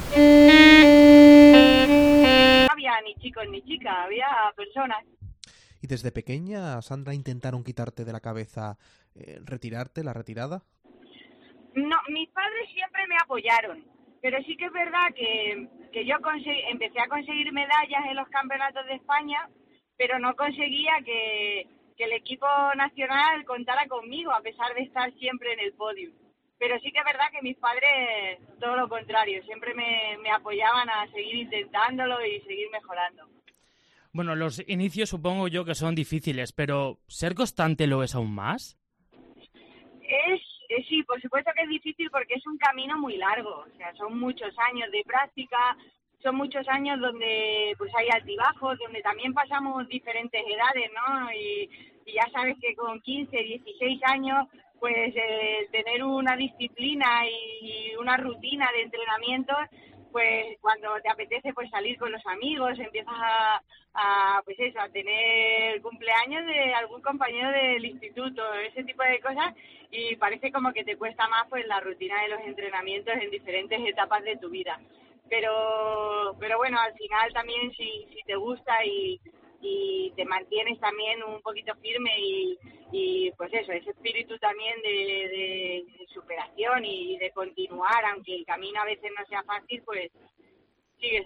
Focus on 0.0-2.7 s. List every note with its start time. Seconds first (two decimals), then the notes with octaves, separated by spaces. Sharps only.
0.13 D4
0.48 D#4
0.82 D4
1.53 C4
1.88 D4
2.23 C4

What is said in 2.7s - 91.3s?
había ni chicos ni chicas, había personas. ¿Y desde pequeña, Sandra, intentaron quitarte de la cabeza eh, retirarte, la retirada? No, mis padres siempre me apoyaron, pero sí que es verdad que, que yo empecé a conseguir medallas en los campeonatos de España, pero no conseguía que, que el equipo nacional contara conmigo, a pesar de estar siempre en el podio. Pero sí que es verdad que mis padres, todo lo contrario, siempre me, me apoyaban a seguir intentándolo y seguir mejorando. Bueno, los inicios supongo yo que son difíciles, pero ¿ser constante lo es aún más? Es, eh, sí, por supuesto que es difícil porque es un camino muy largo, o sea, son muchos años de práctica, son muchos años donde pues hay altibajos, donde también pasamos diferentes edades, ¿no? Y, ya sabes que con 15, 16 años, pues eh, tener una disciplina y una rutina de entrenamientos, pues cuando te apetece pues salir con los amigos, empiezas a, a pues eso, a tener cumpleaños de algún compañero del instituto, ese tipo de cosas, y parece como que te cuesta más pues la rutina de los entrenamientos en diferentes etapas de tu vida. Pero, pero bueno, al final también si, si te gusta y, te mantienes también un poquito firme y, pues eso, ese espíritu también de, de- de superación y de continuar, aunque el camino a veces no sea fácil, pues sigues